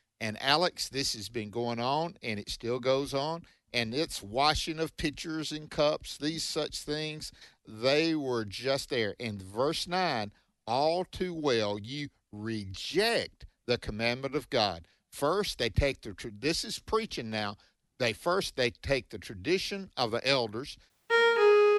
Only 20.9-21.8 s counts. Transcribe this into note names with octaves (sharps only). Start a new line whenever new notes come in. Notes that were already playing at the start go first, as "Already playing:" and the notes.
A#4
G#4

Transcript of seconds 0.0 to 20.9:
And Alex, this has been going on and it still goes on. And it's washing of pitchers and cups, these such things, they were just there. In verse 9, all too well, you reject the commandment of God. First, they take the, this is preaching now. They first, they take the tradition of the elders.